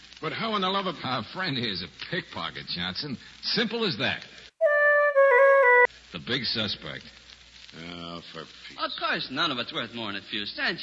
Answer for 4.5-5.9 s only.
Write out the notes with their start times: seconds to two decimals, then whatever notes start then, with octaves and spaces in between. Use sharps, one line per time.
4.61 E5
4.66 D5
5.15 C#5
5.31 B4
5.38 C#5
5.63 B4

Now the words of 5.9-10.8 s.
The big suspect. Oh, for Of course, none of it's worth more than a few cents.